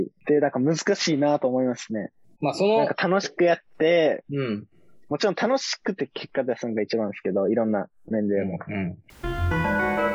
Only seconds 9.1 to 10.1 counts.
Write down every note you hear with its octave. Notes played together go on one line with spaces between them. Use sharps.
F1 F4
F2
E3 D#4 B4 C6 C#6
G#3 C5 D5 A5
F#4
E4 A#4 D5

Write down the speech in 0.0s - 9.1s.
で、なんか難しいなと思いますね。まあそのなんか、楽しくやって、うん。もちろん楽しくて結果出すのが一番ですけど、いろんな面でも、うん。